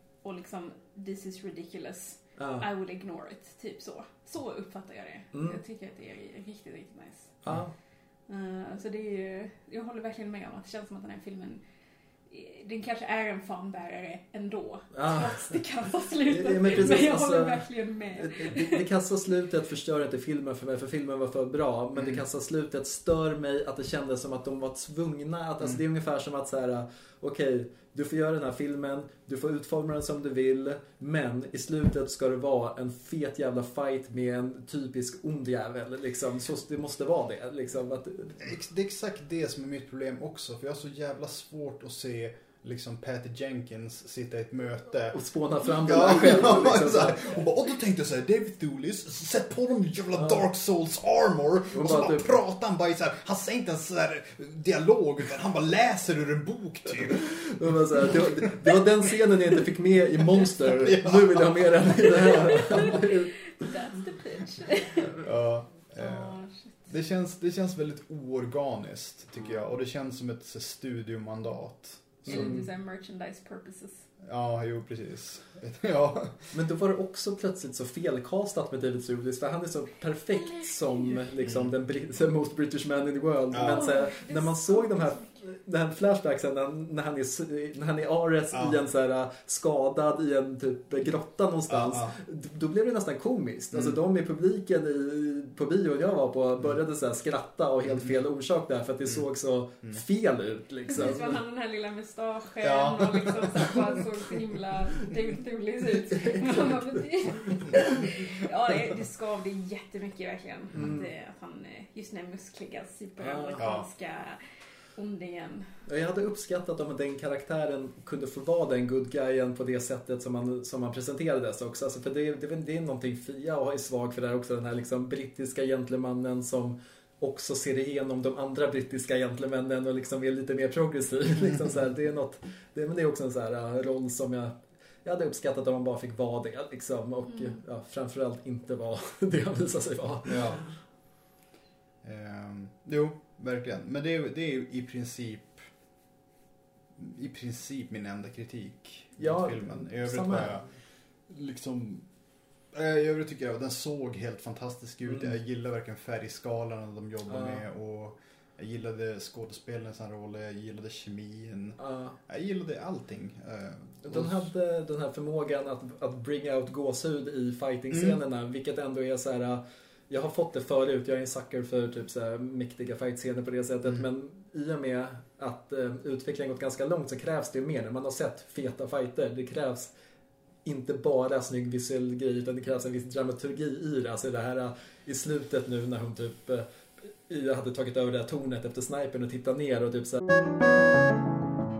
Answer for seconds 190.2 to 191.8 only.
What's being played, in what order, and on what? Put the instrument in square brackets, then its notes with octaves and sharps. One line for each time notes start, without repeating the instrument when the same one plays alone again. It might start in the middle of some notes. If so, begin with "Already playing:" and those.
Already playing: [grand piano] F#3
[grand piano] E3 [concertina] C#5
[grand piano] D4
[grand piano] B3 [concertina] C#5
[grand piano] E3
C#3
A3
E3
C#3
A2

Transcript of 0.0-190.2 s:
och liksom, this is ridiculous. ja. I will ignore it, typ så. Så uppfattar jag det. Mm. Jag tycker att det är riktigt, riktigt nice. Ja. Uh, så det är ju, jag håller verkligen med om att det känns som att den här filmen den kanske är en fanbärare ändå, Ja. trots det kassa slutet. Ja, men men precis, jag alltså- håller verkligen med. Det, det kassa slutet förstör inte filmen för mig, för filmen var för bra. Men Mm. det kassa slutet stör mig att det kändes som att de var tvungna att, alltså Mm. det är ungefär som att så här, okej, du får göra den här filmen, du får utforma den som du vill, men i slutet ska det vara en fet jävla fight med en typisk ond jävel, liksom. Så det måste vara det, liksom. Att, Det är exakt det som är mitt problem också. För jag har så jävla svårt att se liksom Patty Jenkins sitta i ett möte. och spåna fram den där själv, ja, liksom. så här. och, bara, och då tänkte jag så här, David Thewlis, sätt på dem jävla Ja. Dark Souls armor. Och Och så bara bara typ- pratar han bara i så här, han säger inte ens så här dialog utan han bara läser ur en bok typ. Det var, så här, det, var, det var den scenen jag inte fick med i Monster. Ja. Nu vill jag ha med den i det här. That's the pitch. Ja, eh, shit. det, känns, det känns väldigt oorganiskt tycker jag. Och det känns som ett så, studiomandat. Det är lite såhär merchandise purposes. Ja, jo precis. Ja. Men då var det också plötsligt så felkastat med David Thewlis för han är så perfekt som liksom den the most British man in the world. Ja. Men så här, när man så såg de här, den här flashbacksen när, när, han är, när han är Ares Ja. i en så här skadad i en typ grotta någonstans. Ja, Då blev det nästan komiskt. Alltså Mm. de i publiken i, på bion jag var på började så här skratta och helt fel orsak där för att det såg så Mm. fel ut liksom. Precis, hade den här lilla mustaschen Ja. och liksom så här, bara såg så himla David Thewlis ut. Ja, det, det skavde jättemycket verkligen. Mm. Att, eh, att han, eh, just den här muskliga, superamerikanska ondingen. Jag hade uppskattat om den karaktären kunde få vara den good guyen på det sättet som man, som man presenterades också. Alltså för det, det, det är någonting Fia och är svag för det här också. Den här liksom brittiska gentlemannen som också ser igenom de andra brittiska gentlemännen och liksom är lite mer progressiv. Liksom så här, det, är något, det, men det är också en så här uh, roll som jag jag hade uppskattat om man bara fick vara det liksom. Och Mm. ja, framförallt inte vara det han visar sig vara. Ja. Ehm, jo, verkligen. Men det är, det är ju i princip i princip min enda kritik Ja, mot filmen. I övrigt samma var jag liksom eh, I övrigt tycker jag att den såg helt fantastisk ut. Mm. Jag gillar verkligen färgskalan de jobbar Ja. med och jag gillade skådespelarnas roller, jag gillade kemin. Ja. Jag gillade allting. Eh, Den hade den här förmågan att, att bring out gåshud i fighting-scenerna, vilket ändå är så här. Jag har fått det förut, jag är en sucker för typ så här mäktiga fight-scener på det sättet, Mm. men i och med att eh, utvecklingen gått ganska långt så krävs det ju mer. När man har sett feta fighter, det krävs inte bara snygg visuell grej, utan det krävs en viss dramaturgi i det. Alltså det här eh, i slutet nu när hon typ eh, jag hade tagit över det här tornet efter snipern och tittat ner och typ så